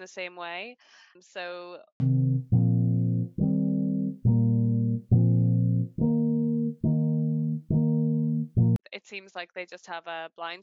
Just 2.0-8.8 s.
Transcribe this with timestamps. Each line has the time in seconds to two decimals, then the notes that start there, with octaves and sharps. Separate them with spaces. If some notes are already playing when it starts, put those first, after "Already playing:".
Already playing: C3 D#3 C4
2.52 A#2 F3 C4
3.38 D#3 G3 C4
4.25 A#2 G3 A#3
5.11 A#2 F3 C4
5.98 D#3 A#3
6.83 D#3 A#3
7.70 D#3 A#3
8.56 A#2 F3 A#3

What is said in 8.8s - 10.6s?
it seems like they just have a blind